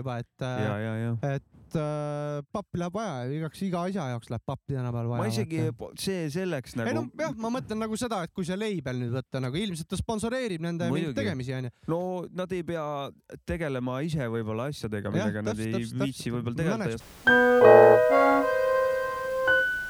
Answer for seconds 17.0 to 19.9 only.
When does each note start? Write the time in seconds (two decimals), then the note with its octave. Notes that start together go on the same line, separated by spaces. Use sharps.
17.27 B3 G6
17.61 A#2 A3 B4 D#5
18.11 C#4 F5
18.42 C5
19.47 F#6